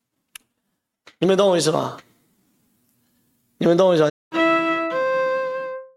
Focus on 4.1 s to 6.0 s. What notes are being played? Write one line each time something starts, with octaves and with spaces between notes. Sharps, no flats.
E4 E5
C5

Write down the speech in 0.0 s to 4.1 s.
你们懂我意思吗？你们懂我意思吗？